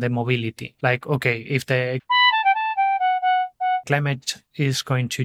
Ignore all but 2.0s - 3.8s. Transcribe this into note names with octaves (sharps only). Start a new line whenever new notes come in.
B5
A5
G5
A5
G5
F#5
F#5
F#5